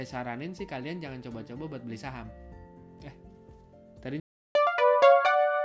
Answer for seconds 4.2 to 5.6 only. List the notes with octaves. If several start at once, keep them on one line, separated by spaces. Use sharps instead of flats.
D5
F5
B4 D5
C#5 F5
D5 F#5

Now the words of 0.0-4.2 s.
saranin sih kalian jangan coba-coba buat beli saham tadi